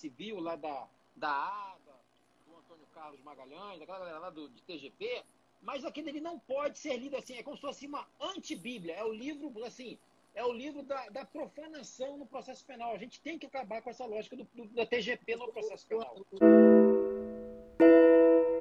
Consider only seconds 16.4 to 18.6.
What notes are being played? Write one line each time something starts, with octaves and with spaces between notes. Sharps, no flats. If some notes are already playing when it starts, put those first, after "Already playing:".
Already playing: A3 E4 G4 B4 E5
E4 B4 E5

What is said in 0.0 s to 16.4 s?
civil lá da, da ADA, do Antônio Carlos Magalhães, daquela galera lá do, de TGP, mas aquele ele não pode ser lido assim, é como se fosse uma antibíblia. É o livro, assim, é o livro da, da profanação no processo penal. A gente tem que acabar com essa lógica do, do- da TGP no processo penal.